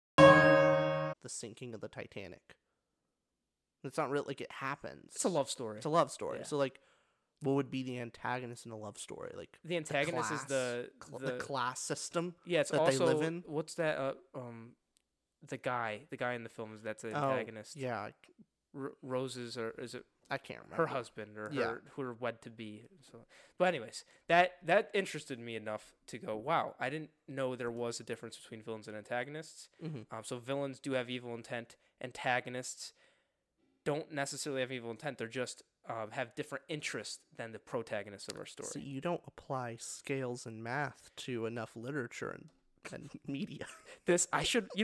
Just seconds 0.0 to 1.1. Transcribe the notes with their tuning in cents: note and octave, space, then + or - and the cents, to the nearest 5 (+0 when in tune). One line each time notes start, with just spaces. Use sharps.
D#3 -30 D#4 +0 C#5 -25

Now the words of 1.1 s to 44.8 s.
the sinking of the Titanic. It's not really like it happens. It's a love story. It's a love story. Yeah. So like, what would be the antagonist in a love story? Like the antagonist is the class- cl- the, the class system. yeah. It's that they also live in? what's that? Uh, um, the guy, the guy in the film is that's the Oh, antagonist. yeah, I, R- Roses or is it I can't remember. her husband or Yeah. her who are wed to be. So, but anyways, that that interested me enough to go, wow, I didn't know there was a difference between villains and antagonists. Mhm. Um, so villains do have evil intent. Antagonists don't necessarily have evil intent. They're just um, have different interests than the protagonists of our story. So you don't apply scales and math to enough literature and, and media. This I should. You